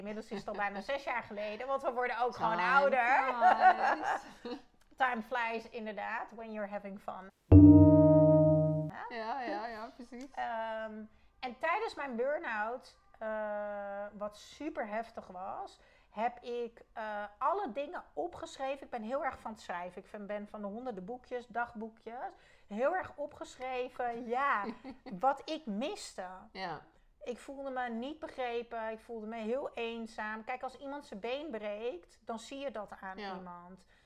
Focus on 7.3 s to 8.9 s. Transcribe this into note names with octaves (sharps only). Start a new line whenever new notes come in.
F#2 D#3 D4 D#4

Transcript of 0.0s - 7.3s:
Inmiddels is het al bijna zes jaar geleden. Want we worden ook gewoon ouder. flies. Time flies inderdaad, when you're having fun.